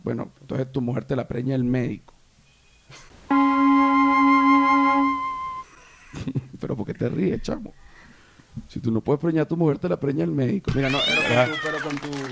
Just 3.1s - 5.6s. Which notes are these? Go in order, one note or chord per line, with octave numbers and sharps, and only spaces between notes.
C#4 C6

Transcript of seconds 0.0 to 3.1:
Bueno, entonces tu mujer te la preña el médico.